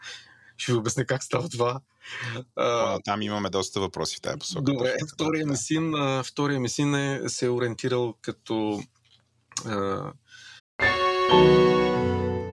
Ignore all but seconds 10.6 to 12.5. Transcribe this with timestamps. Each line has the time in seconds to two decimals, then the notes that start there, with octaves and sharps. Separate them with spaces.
10.80 F#4 C#5 C#6 A6 C7
11.29 C#2 D#3 F#3 B3 A5 G7
11.94 F#2 B2 A4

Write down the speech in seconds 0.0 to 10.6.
Ще ви обясня как става това. А, там имаме доста въпроси в тази посока. Добре, втория ми син, втория ми син е, се е ориентирал като а,